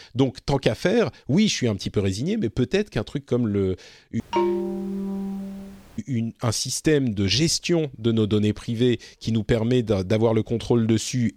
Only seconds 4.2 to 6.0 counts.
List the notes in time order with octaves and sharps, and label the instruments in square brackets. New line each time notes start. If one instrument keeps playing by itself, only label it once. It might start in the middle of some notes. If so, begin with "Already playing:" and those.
[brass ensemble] G3 [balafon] F4 A#5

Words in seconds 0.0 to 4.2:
Donc, tant qu'à faire, oui, je suis un petit peu résigné, mais peut-être qu'un truc comme le,